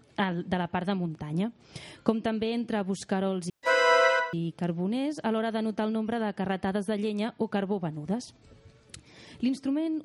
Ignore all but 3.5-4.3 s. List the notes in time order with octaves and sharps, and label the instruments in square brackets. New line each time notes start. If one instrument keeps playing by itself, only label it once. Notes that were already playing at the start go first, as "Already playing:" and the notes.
[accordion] B4 C5 [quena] E5 [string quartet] B5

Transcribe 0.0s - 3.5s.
al- de la part de muntanya, com també entre buscarols